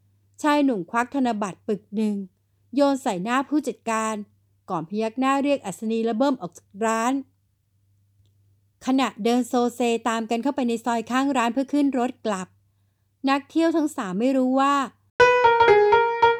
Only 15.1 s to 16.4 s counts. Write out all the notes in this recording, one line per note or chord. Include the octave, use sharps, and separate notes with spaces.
B4
A#4
A#4
G#4
A#4
A#4